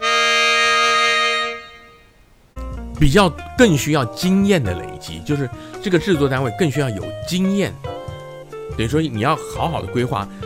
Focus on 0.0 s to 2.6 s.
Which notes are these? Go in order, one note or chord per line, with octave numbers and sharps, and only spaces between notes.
A#3 D#5